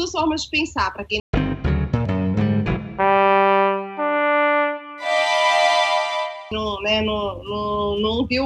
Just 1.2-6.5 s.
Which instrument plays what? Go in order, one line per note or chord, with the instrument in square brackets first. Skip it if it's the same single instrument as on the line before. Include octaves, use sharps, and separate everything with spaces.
[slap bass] G1 D#3 C4
D2 C#3 F#3
A#2
F#2
G#2 D3 F#3 G3
F#1 B1 E3
[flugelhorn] G3
D4
[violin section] D#5 F5 G5 A5 B5 D6